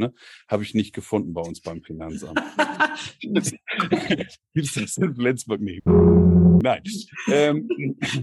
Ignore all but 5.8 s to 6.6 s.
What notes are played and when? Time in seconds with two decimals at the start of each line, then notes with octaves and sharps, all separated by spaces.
5.86 F2 F3 F#3 G#3